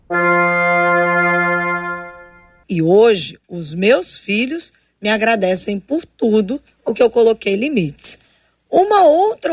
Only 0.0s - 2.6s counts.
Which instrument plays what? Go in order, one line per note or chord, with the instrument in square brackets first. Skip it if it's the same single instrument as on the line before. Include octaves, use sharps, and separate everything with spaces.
[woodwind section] F3 F4